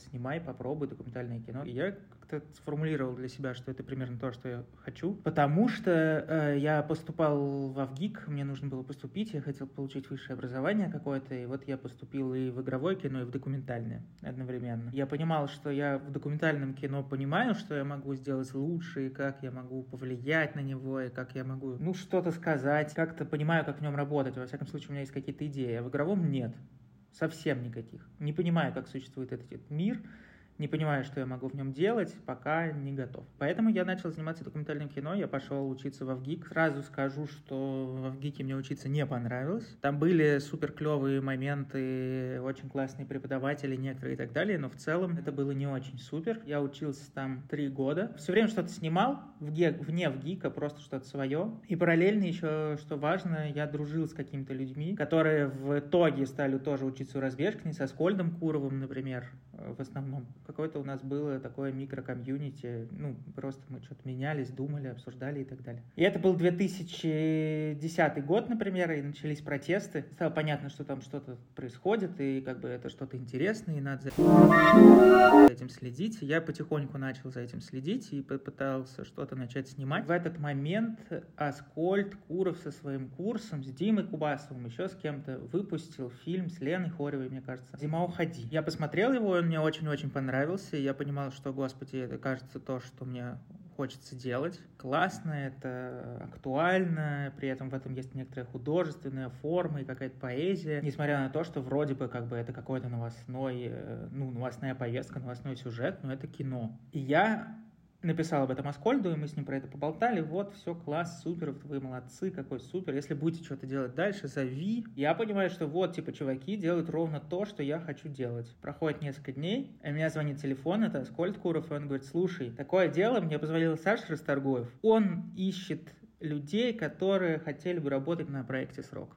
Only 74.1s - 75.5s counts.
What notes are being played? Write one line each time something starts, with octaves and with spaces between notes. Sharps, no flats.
D#3 F3 G#3 D4 D#4 F4
E5 C6 D6 F6 A6 A#6
G3 A3 C4 D4 F4 G#4
F#4 D#5 F#5 F6
D4 G#4 B4 F5 A5 A#5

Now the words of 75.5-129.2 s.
этим следить. Я потихоньку начал за этим следить и попытался что-то начать снимать. В этот момент Аскольд Куров со своим курсом, с Димой Кубасовым, еще с кем-то, выпустил фильм с Леной Хоревой, мне кажется, «Зима, уходи». Я посмотрел его, он мне очень-очень понравился, я понимал, что, господи, господи, это кажется то, что мне хочется делать. Классно, это актуально, при этом в этом есть некоторая художественная форма и какая-то поэзия, несмотря на то, что вроде бы как бы это какой-то новостной, э, ну, новостная повестка, новостной сюжет, но это кино. И я написал об этом Аскольду, и мы с ним про это поболтали. Вот, все, класс, супер, вы молодцы, какой супер. Если будете что-то делать дальше, зови. Я понимаю, что вот, типа, чуваки делают ровно то, что я хочу делать. Проходит несколько дней, и меня звонит телефон, это Аскольд Куров, и он говорит, слушай, такое дело, мне позвонил Саша Расторгуев. Он ищет людей, которые хотели бы работать на проекте «Срок».